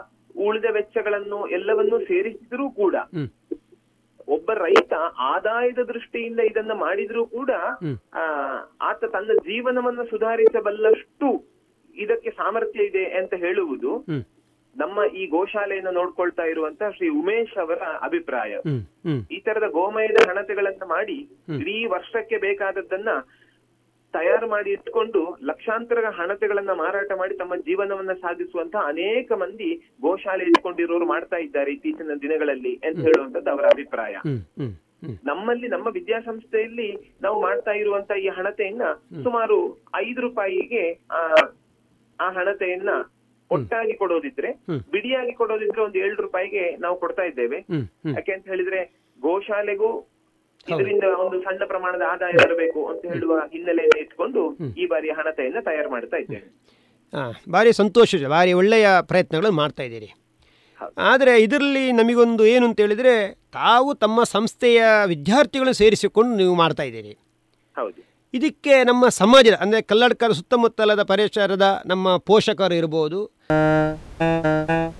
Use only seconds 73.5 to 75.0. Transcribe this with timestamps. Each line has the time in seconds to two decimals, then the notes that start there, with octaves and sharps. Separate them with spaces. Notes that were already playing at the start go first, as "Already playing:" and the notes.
Already playing: D#3
74.21 E3
74.44 D#3
74.69 E3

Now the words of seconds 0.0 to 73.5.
ಉಳಿದ ವೆಚ್ಚಗಳನ್ನು ಎಲ್ಲವನ್ನೂ ಸೇರಿಸಿದ್ರೂ ಕೂಡ ಒಬ್ಬ ರೈತ ಆದಾಯದ ದೃಷ್ಟಿಯಿಂದ ಇದನ್ನ ಮಾಡಿದ್ರೂ ಕೂಡ ಆತ ತನ್ನ ಜೀವನವನ್ನ ಸುಧಾರಿಸಬಲ್ಲಷ್ಟು ಇದಕ್ಕೆ ಸಾಮರ್ಥ್ಯ ಇದೆ ಅಂತ ಹೇಳುವುದು. ನಮ್ಮ ಈ ಗೋಶಾಲೆಯನ್ನು ನೋಡ್ಕೊಳ್ತಾ ಇರುವಂತಹ ಶ್ರೀ ಉಮೇಶ್ ಅವರ ಅಭಿಪ್ರಾಯ. ಈ ತರದ ಗೋಮಯದ ಹಣತೆಗಳನ್ನ ಮಾಡಿ ಇಡೀ ವರ್ಷಕ್ಕೆ ಬೇಕಾದದ್ದನ್ನ ತಯಾರು ಮಾಡಿ ಇಟ್ಕೊಂಡು ಲಕ್ಷಾಂತರ ಹಣತೆಗಳನ್ನ ಮಾರಾಟ ಮಾಡಿ ತಮ್ಮ ಜೀವನವನ್ನ ಸಾಧಿಸುವಂತ ಅನೇಕ ಮಂದಿ ಗೋಶಾಲೆ ಇಟ್ಕೊಂಡಿರೋರು ಮಾಡ್ತಾ ಇದ್ದಾರೆ ಇತ್ತೀಚಿನ ದಿನಗಳಲ್ಲಿ ಅಂತ ಹೇಳುವಂತದ್ದು ಅವರ ಅಭಿಪ್ರಾಯ. ನಮ್ಮಲ್ಲಿ ನಮ್ಮ ವಿದ್ಯಾಸಂಸ್ಥೆಯಲ್ಲಿ ನಾವು ಮಾಡ್ತಾ ಇರುವಂತ ಈ ಹಣತೆಯನ್ನ ಸುಮಾರು ಐದು ರೂಪಾಯಿಗೆ ಆ ಆ ಹಣತೆಯನ್ನ ಒಟ್ಟಾಗಿ ಕೊಡೋದಿದ್ರೆ ಬಿಡಿಯಾಗಿ ಕೊಡೋದಿದ್ರೆ ಒಂದು ಏಳು ರೂಪಾಯಿಗೆ ನಾವು ಕೊಡ್ತಾ ಇದ್ದೇವೆ. ಯಾಕೆ ಅಂತ ಹೇಳಿದ್ರೆ ಗೋಶಾಲೆಗೂ ಇದರಿಂದ ಒಂದು ಸಣ್ಣ ಪ್ರಮಾಣದ ಆದಾಯ ಬರಬೇಕು ಅಂತ ಹೇಳುವ ಹಿನ್ನೆಲೆಯನ್ನು ಇಟ್ಕೊಂಡು ಈ ಬಾರಿ ಹಣತೆಯನ್ನು ತಯಾರು ಮಾಡ್ತಾ ಇದ್ದೇವೆ. ಭಾರಿ ಸಂತೋಷ ಭಾರಿ ಒಳ್ಳೆಯ ಪ್ರಯತ್ನಗಳನ್ನು ಮಾಡ್ತಾ ಇದ್ದೀರಿ. ಆದರೆ ಇದರಲ್ಲಿ ನಮಗೊಂದು ಏನು ಅಂತ ಹೇಳಿದರೆ ತಾವು ತಮ್ಮ ಸಂಸ್ಥೆಯ ವಿದ್ಯಾರ್ಥಿಗಳನ್ನು ಸೇರಿಸಿಕೊಂಡು ನೀವು ಮಾಡ್ತಾ ಇದ್ದೀರಿ. ಹೌದು. ಇದಕ್ಕೆ ನಮ್ಮ ಸಮಾಜದ ಅಂದರೆ ಕಲ್ಲಡ್ಕರ ಸುತ್ತಮುತ್ತಲದ ಪರಿಸರದ ನಮ್ಮ ಪೋಷಕರು ಇರ್ಬೋದು